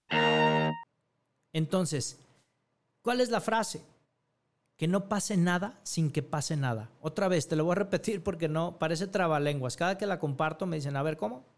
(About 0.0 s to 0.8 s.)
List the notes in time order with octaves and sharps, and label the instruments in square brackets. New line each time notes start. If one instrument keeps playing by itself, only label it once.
[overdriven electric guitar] D#2 [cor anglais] A#4 [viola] A#5